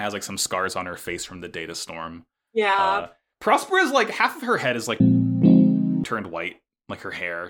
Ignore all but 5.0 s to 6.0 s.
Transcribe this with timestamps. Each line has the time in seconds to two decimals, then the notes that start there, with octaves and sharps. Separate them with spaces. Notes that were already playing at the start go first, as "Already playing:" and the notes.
Already playing: A#2 F3 G#3 C4
5.42 D3 F3 G#3 C4 D#4